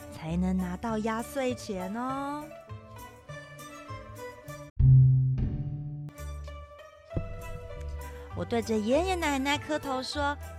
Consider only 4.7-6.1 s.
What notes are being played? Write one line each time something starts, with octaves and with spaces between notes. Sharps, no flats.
C3
C3
D3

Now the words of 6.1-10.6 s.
我对着爷爷奶奶磕头说